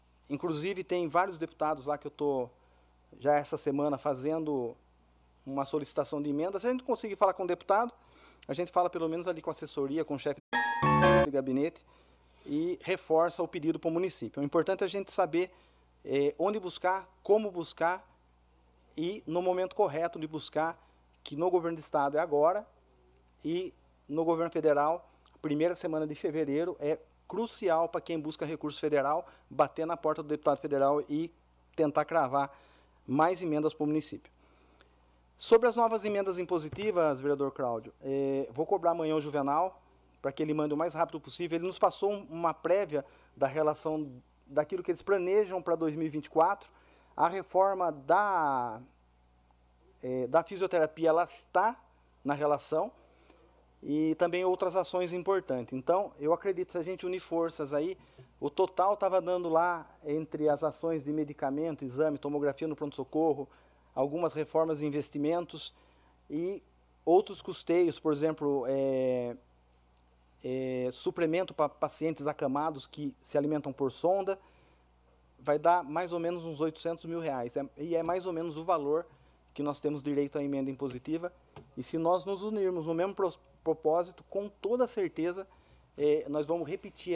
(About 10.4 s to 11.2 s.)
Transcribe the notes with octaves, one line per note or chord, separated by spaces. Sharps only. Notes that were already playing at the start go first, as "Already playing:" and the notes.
G#5 A#5
D2 A5 C#6
F4 C#5 D5 G6